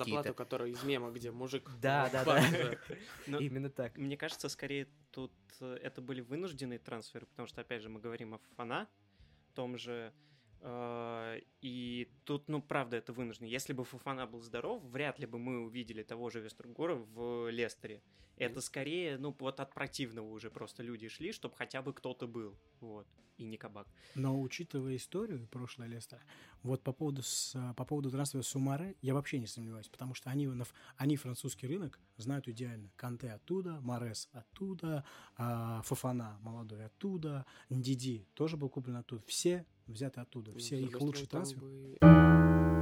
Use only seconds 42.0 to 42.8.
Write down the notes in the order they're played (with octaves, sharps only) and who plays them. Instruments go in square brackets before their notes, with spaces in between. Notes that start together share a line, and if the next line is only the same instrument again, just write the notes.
[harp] E2 D#4 D5 F#6